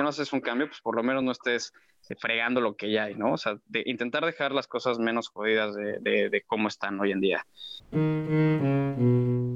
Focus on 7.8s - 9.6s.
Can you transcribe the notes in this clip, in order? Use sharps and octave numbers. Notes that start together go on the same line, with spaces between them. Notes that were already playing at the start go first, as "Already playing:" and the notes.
D#3
D#3
C#3
B2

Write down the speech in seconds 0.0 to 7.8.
no haces un cambio, pues por lo menos no estés fregando lo que ya hay, ¿no? O sea, de intentar dejar las cosas menos jodidas de, de, de cómo están hoy en día.